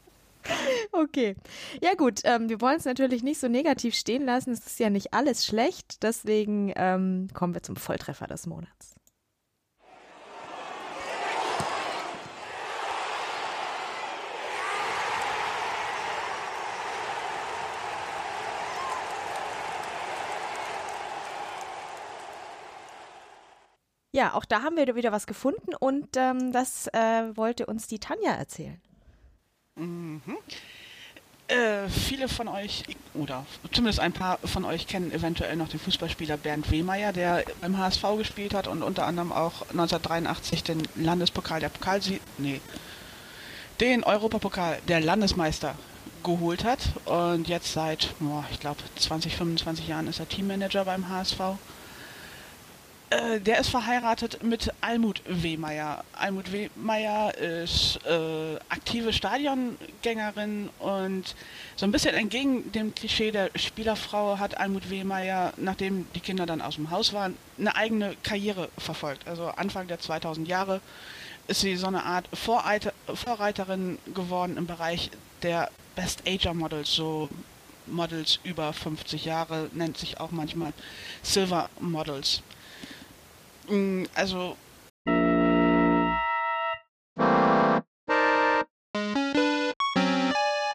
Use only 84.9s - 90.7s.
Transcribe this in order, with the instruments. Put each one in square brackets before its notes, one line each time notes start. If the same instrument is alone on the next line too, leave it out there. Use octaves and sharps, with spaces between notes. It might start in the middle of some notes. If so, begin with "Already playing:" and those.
[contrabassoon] A#1 [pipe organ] E5 A#5
[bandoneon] E3 G3 A3 A#3 C4
D#4 A#4 C5 D5 A5 A#5
[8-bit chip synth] G#3
C#4
D4 B4
C#6
F#3 C4 C#4
D5 G#5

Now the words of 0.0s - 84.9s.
Okay. Ja gut, ähm, wir wollen es natürlich nicht so negativ stehen lassen. Es ist ja nicht alles schlecht. Deswegen ähm, kommen wir zum Volltreffer des Monats. Ja, auch da haben wir wieder was gefunden und ähm, das äh, wollte uns die Tanja erzählen. Äh, viele von euch, oder zumindest ein paar von euch kennen eventuell noch den Fußballspieler Bernd Wehmeier, der beim HSV gespielt hat und unter anderem auch 1983 den Landespokal der Pokalsieg, nee, den Europapokal der Landesmeister geholt hat und jetzt seit, boah, ich glaube, 20, 25 Jahren ist er Teammanager beim HSV. Äh, der ist verheiratet mit Almut Wehmeier. Almut Wehmeier ist äh, aktive Stadiongängerin und so ein bisschen entgegen dem Klischee der Spielerfrau hat Almut Wehmeier, nachdem die Kinder dann aus dem Haus waren, eine eigene Karriere verfolgt. Also Anfang der 2000 Jahre ist sie so eine Art Vorreiter, Vorreiterin geworden im Bereich der Best Ager Models, so Models über 50 Jahre, nennt sich auch manchmal Silver Models. Mm, Also